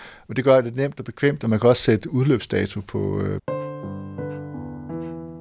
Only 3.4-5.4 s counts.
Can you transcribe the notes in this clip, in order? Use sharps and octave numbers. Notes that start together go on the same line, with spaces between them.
D3 C5
G2
D3 B4
E2
E3